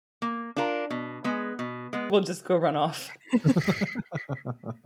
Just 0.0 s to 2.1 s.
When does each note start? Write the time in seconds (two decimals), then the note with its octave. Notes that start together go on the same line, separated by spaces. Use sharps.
0.22 A#3
0.56 D4 F4 A#4
0.90 B2
1.24 G#3 B3
1.59 B2
1.93 G#3 B3